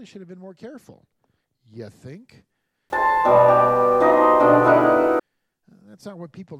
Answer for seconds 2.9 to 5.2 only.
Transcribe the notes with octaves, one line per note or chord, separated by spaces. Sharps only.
C5 A5
B2 G3
G4
F3 D#4 D#5
B2 D3
D#4 E4 A#4 F#5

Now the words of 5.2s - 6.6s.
Uh, that's not what people